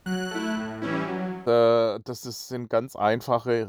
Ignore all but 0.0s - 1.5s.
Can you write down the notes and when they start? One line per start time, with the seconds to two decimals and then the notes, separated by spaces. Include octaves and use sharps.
0.06 F#3 F#6
0.31 A3 E4
0.57 A2
0.82 E3 G3 C#4 E4
1.08 F#3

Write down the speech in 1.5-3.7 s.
äh, das ist, sind ganz einfache